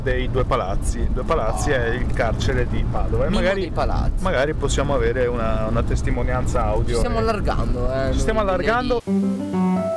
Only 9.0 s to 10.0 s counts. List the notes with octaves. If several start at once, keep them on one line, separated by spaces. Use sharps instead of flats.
G3
C4
D4
F#3
E5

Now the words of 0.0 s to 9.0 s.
dei Due Palazzi. Due Palazzi è il carcere di Padova e magari, Palazzi. magari possiamo avere una, una testimonianza audio. Ci stiamo eh. allargando, eh. Ci stiamo allargando